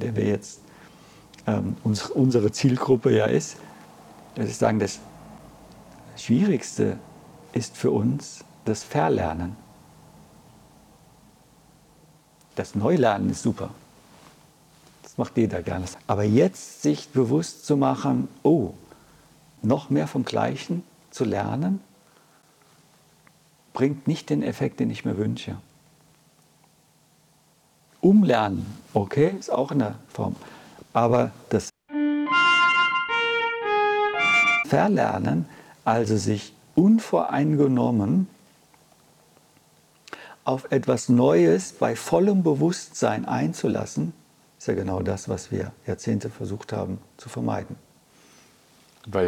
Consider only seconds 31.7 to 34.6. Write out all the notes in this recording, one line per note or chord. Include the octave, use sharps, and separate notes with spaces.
D4
C6 F6
A#4
G#4
F5 D6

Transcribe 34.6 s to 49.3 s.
Verlernen, also sich unvoreingenommen auf etwas Neues bei vollem Bewusstsein einzulassen, ist ja genau das, was wir Jahrzehnte versucht haben zu vermeiden. Weil